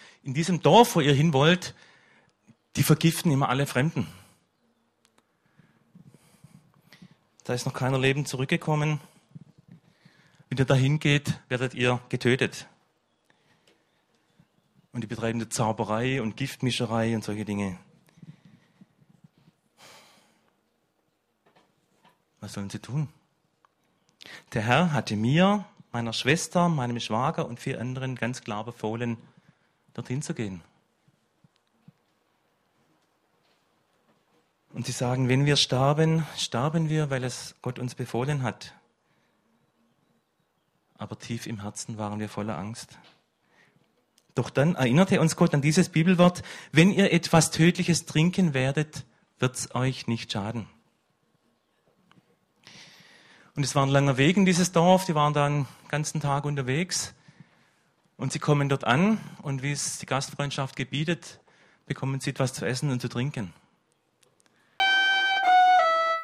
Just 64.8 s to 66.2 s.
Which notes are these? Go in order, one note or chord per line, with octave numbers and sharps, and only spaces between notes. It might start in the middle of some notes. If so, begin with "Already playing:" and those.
Already playing: G5
F#5
E5